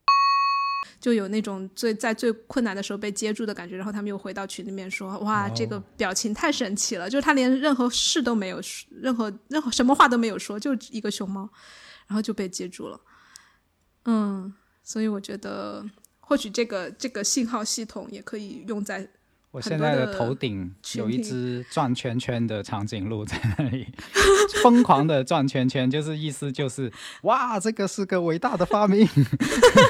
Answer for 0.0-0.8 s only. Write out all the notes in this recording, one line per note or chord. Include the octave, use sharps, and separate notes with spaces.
C#6